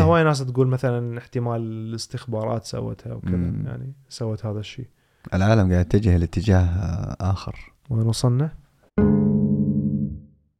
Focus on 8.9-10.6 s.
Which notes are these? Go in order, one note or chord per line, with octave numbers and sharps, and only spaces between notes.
D2 G2 G#3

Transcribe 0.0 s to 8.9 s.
هواي ناس تقول مثلا احتمال الاستخبارات سوتها وكذا. يعني سوت هذا الشيء. العالم قاعد يتجه لاتجاه آه، آخر. وين وصلنا؟